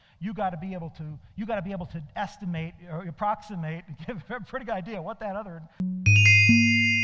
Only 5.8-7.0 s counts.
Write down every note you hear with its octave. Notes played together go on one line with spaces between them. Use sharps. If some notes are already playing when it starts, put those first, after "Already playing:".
Already playing: F#3
G#2 D#7
F7
C7 D#7
A#3